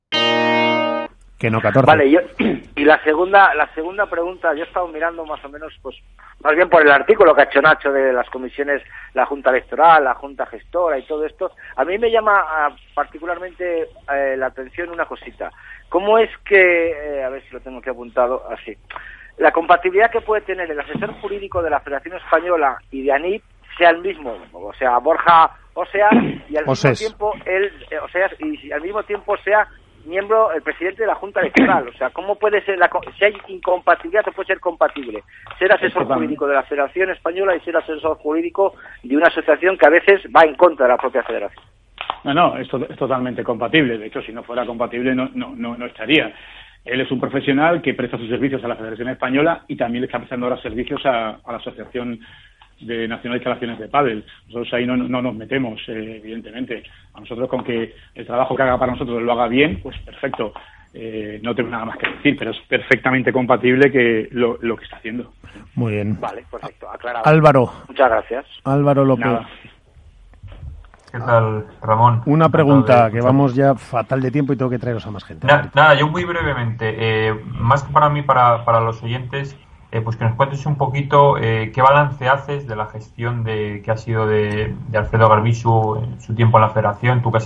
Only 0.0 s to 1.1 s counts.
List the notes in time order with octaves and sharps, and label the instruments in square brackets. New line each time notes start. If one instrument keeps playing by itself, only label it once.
[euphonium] A#2 [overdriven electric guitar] D#4